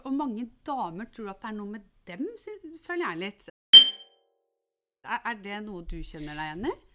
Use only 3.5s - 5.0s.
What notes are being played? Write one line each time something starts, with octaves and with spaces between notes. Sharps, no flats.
G7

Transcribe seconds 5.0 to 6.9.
Er, er det noe du kjenner deg igjen i?